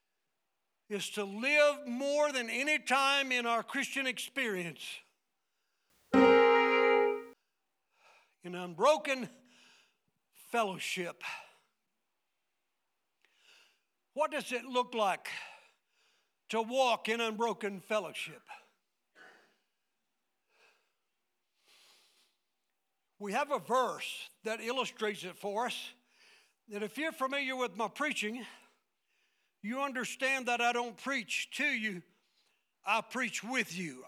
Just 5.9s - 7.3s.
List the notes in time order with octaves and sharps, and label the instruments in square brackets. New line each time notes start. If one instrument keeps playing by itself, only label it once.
[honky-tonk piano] C4 [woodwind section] G#4 A#4